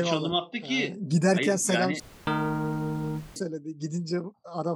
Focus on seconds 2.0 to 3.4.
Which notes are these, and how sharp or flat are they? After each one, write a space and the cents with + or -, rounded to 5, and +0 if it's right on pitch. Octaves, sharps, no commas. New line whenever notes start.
D#3 -20 A3 +15 A#4 +0